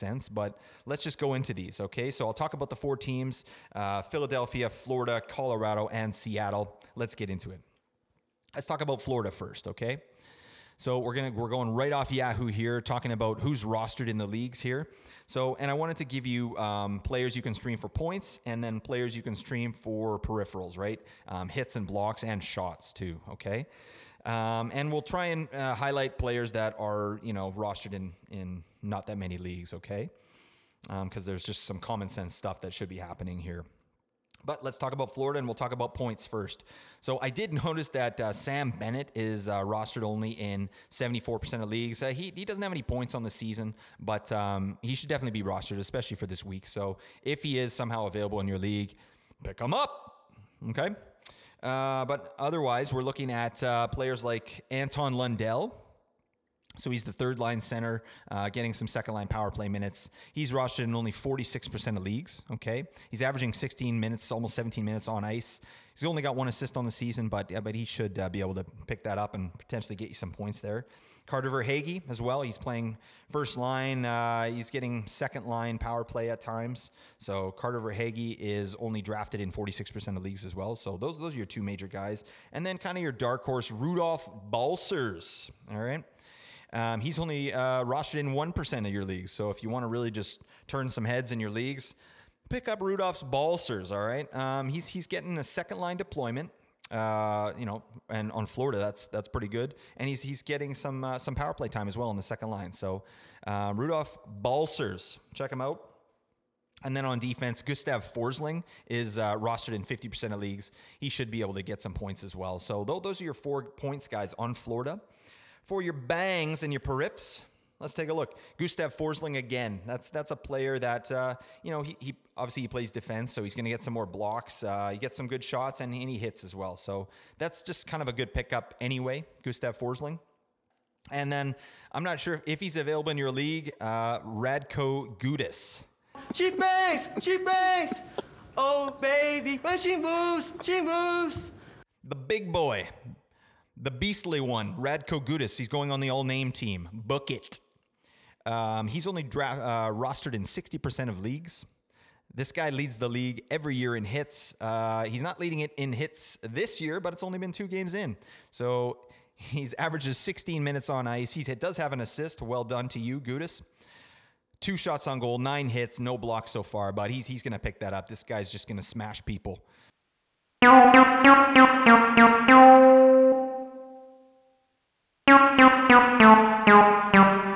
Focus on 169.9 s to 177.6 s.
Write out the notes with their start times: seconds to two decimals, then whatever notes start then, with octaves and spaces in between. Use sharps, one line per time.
170.62 B3
170.71 C4
170.79 B3
170.94 C4
171.24 C#4
171.56 C4
171.86 A#3
172.17 A#3
172.48 C4
175.28 C#4
175.58 C4
175.90 B3
176.20 A3
176.67 G#3
177.14 G3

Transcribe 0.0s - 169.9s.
sense. But let's just go into these, okay? So I'll talk about the four teams uh, Philadelphia, Florida, Colorado, and Seattle. Let's get into it. Let's talk about Florida first, okay? So we're gonna we're going right off Yahoo here, talking about who's rostered in the leagues here. So and I wanted to give you um, players you can stream for points, and then players you can stream for peripherals, right? Um, hits and blocks and shots too. Okay, um, and we'll try and uh, highlight players that are you know rostered in in not that many leagues. Okay. because um, there's just some common sense stuff that should be happening here. But let's talk about Florida and we'll talk about points first. So I did notice that uh, Sam Bennett is uh, rostered only in 74% of leagues. Uh, he, he doesn't have any points on the season, but um, he should definitely be rostered, especially for this week. So if he is somehow available in your league, pick him up. Okay. Uh, but otherwise, we're looking at uh, players like Anton Lundell, so he's the third line center, uh, getting some second line power play minutes. He's rostered in only 46% of leagues. Okay. He's averaging 16 minutes, almost 17 minutes on ice. He's only got one assist on the season, but but he should uh, be able to pick that up and potentially get you some points there. Carter Verhaeghe as well. He's playing first line. Uh, he's getting second line power play at times. So Carter Verhaeghe is only drafted in 46% of leagues as well. So those, those are your two major guys. And then kind of your dark horse, Rudolph Balcers. All right. Um, he's only uh, rostered in 1% of your leagues. So if you want to really just turn some heads in your leagues, pick up Rudolph's Balcers, all right? Um, he's, he's getting a second line deployment. Uh, you know, and on Florida, that's that's pretty good. And he's he's getting some uh, some power play time as well on the second line. So uh, Rudolph Balcers, check him out. And then on defense, Gustav Forsling is uh, rostered in 50% of leagues. He should be able to get some points as well. So those are your four points guys on Florida. For your bangs and your periffs, let's take a look. Gustav Forsling again. That's that's a player that uh, you know he, he, obviously he plays defense, so he's going to get some more blocks. Uh, he gets some good shots and, and he hits as well. So that's just kind of a good pickup anyway. Gustav Forsling. And then I'm not sure if he's available in your league. Uh, Radko Gudas. She bangs, she bangs. Oh baby, when she moves, she moves. The big boy, the beastly one, Radko Gudas, he's going on the all name team. Book it. Um, he's only dra- uh, rostered in 60% of leagues. This guy leads the league every year in hits. Uh, he's not leading it in hits this year, but it's only been two games in. So he's averages 16 minutes on ice. He does have an assist. Well done to you, Gudas. Two shots on goal, nine hits, no blocks so far, but he's, he's going to pick that up. This guy's just going to smash people.